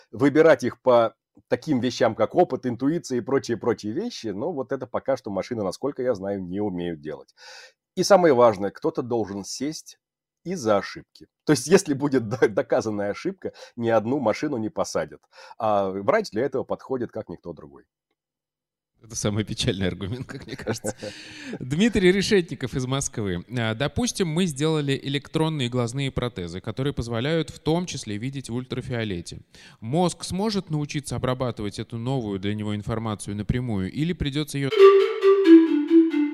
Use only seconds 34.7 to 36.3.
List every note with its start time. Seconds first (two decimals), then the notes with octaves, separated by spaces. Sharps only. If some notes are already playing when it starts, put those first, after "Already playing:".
34.71 A4
34.77 G4
35.00 A4
35.21 G4
35.44 E4
35.66 D4
35.88 E4
36.10 D4